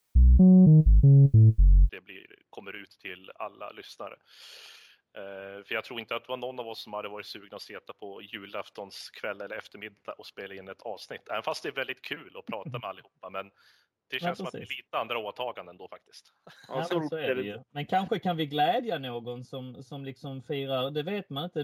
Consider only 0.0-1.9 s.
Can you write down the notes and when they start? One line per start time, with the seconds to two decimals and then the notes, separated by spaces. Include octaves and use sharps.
0.15 B1
0.39 F#3
0.66 D#3
0.86 G#1
1.03 C#3
1.34 A2
1.58 F#1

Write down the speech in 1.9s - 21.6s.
det blir, kommer ut till alla lyssnare. Eh, för jag tror inte att det var någon av oss som hade varit sugna att sitta på julaftons kväll eller eftermiddag och spela in ett avsnitt. Även fast det är väldigt kul att prata med allihopa. Men Det känns ja, som att det är lite andra åtaganden då faktiskt. Ja, så, så är det ju. Men kanske kan vi glädja någon som, som liksom firar, det vet man inte.